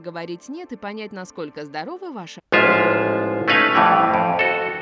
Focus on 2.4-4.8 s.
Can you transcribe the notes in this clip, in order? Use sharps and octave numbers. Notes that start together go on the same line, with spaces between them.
A1 G#2 F3 G#3 F4 E5
A3 C#4 D#4 B4 F5 G#5
F2 A2 E3 G3
F2
F#4 A4